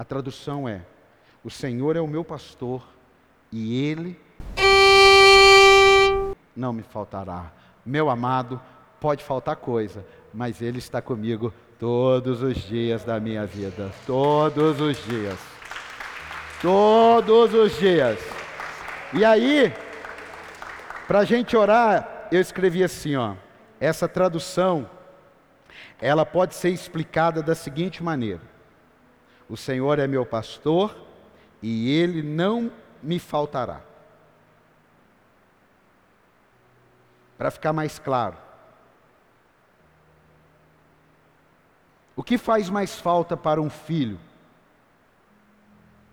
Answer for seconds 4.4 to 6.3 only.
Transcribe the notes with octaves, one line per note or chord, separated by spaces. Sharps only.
G4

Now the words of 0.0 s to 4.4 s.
tradução é: O Senhor é o meu pastor e ele